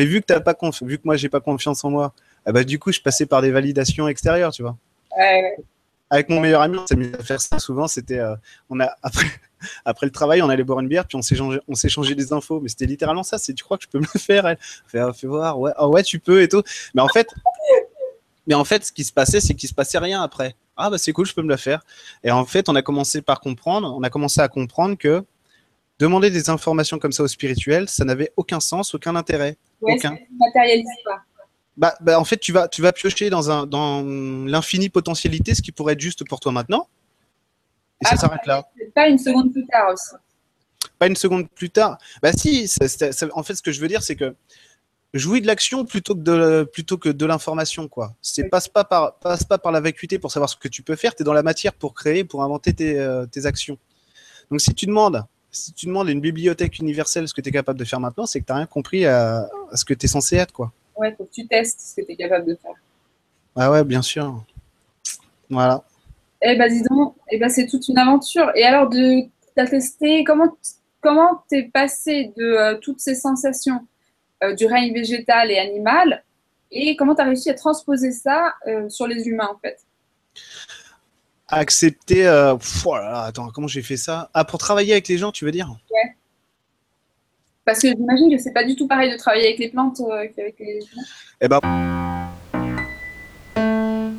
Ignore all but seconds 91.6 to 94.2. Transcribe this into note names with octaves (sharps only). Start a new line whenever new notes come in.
F2
B1
B6
A3